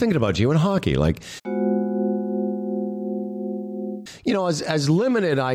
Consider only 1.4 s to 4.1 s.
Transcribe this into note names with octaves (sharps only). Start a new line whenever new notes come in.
G#3 B3 F4 F#4 C5 F#5